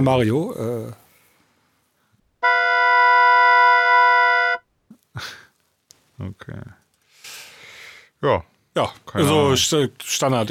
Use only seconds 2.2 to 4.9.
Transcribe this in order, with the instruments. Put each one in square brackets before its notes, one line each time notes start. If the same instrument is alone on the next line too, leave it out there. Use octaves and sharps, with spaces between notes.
[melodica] B4 F5 B5